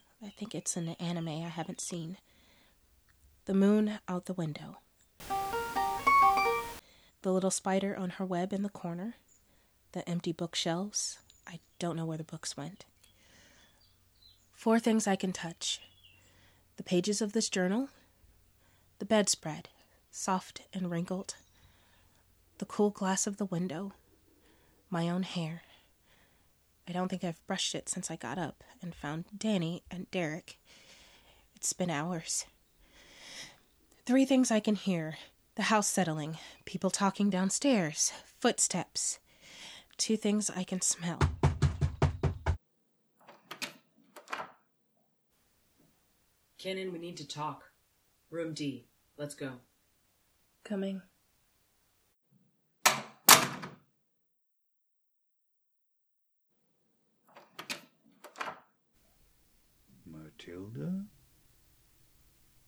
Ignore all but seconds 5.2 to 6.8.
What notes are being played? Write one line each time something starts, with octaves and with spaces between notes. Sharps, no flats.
G4
A#4
G4 A#5
C#5
C#6
G4
D6
A#4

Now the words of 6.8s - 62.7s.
the little spider on her web in the corner, the empty bookshelves. I don't know where the books went. Four things I can touch the pages of this journal, the bedspread, soft and wrinkled, the cool glass of the window, my own hair. I don't think I've brushed it since I got up and found Danny and Derek. It's been hours. Three things I can hear the house settling, people talking downstairs, footsteps. Two things I can smell. Cannon, we need to talk. Room D. Let's go. Coming.